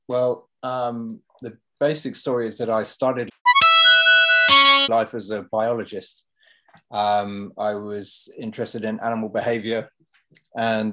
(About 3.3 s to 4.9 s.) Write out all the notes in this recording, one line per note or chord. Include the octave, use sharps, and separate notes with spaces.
B5
C#6
E5 E6
F#6
F#6
F#6
C#4 C#6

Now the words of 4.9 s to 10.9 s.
life as a biologist um, I was interested in animal behavior, and